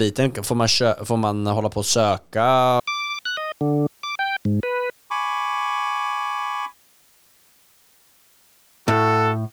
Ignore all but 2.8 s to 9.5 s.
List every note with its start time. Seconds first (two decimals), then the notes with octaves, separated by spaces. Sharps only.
2.88 D6
3.25 F#6
3.37 D#5
3.61 D3
4.03 D6
4.19 G5
4.45 G#2
4.63 B4
5.11 G#5 B5 C#6 D6
8.88 A2 F#4 A4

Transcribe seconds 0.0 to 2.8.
biten, får man, får man hålla på och söka